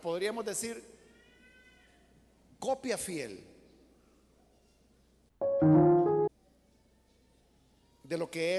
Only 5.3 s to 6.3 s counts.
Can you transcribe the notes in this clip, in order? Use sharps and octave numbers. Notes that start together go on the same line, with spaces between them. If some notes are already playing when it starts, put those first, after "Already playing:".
C#5
D#3
F3
G#4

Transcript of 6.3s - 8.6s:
de lo que